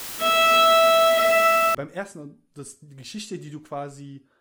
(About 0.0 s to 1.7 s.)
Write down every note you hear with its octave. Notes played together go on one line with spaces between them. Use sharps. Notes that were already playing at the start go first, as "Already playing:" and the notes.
E5
E5